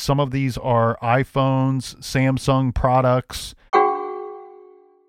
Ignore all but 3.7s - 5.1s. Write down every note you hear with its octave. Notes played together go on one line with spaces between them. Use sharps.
D4 F#4 G#4 F#5 G5 C#6